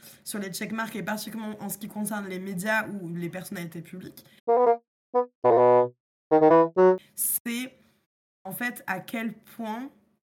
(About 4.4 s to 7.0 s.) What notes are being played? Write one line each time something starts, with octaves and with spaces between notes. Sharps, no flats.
A#3
B3
A#3
B3
B2
A#2
B2
D#3
D#3
E3
F#3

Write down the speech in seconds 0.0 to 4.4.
sur les checkmarks et particulièrement en ce qui concerne les médias ou les personnalités publiques,